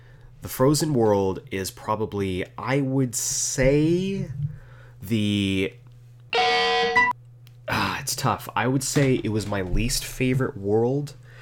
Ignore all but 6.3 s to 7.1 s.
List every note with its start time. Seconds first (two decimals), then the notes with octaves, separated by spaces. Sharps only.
6.35 A#4 F#5
6.96 B5 B6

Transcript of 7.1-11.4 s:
ah, it's tough. I would say it was my least favorite world